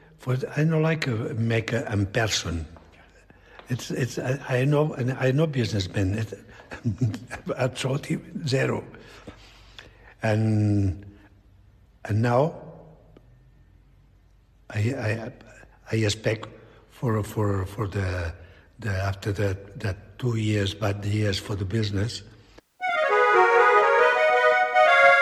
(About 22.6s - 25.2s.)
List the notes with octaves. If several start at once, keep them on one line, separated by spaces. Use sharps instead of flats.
F#5
F5
D#5
C#5
G#4 B4
F#4 A#4
C#5
G#4 B4
D#5
A#4 C#5
B4 D#5
D#5 F#5
B4 D#5
F#5
D#5 F#5
C#5 F5